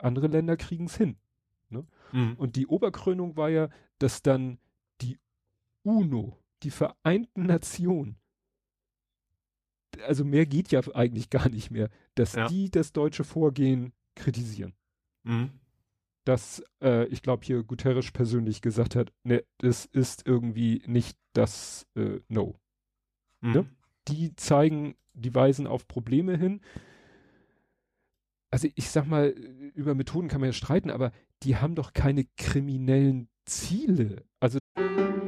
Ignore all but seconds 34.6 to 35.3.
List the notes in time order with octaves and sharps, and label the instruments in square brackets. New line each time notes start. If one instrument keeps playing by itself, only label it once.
[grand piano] F#3 [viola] G4
[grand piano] G3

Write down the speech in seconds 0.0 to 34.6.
andere Länder kriegen's hin. Mhm. Und die Oberkrönung war ja, dass dann die UNO, die Vereinten Nationen, also mehr geht ja eigentlich gar nicht mehr, dass Ja. die das deutsche Vorgehen kritisieren. Mhm. Dass, äh, ich glaube, hier Guterres persönlich gesagt hat, ne, das ist irgendwie nicht das äh, No. Mhm. Ne? Die zeigen, die weisen auf Probleme hin. Also ich sag mal, über Methoden kann man ja streiten, aber die haben doch keine kriminellen Ziele. Also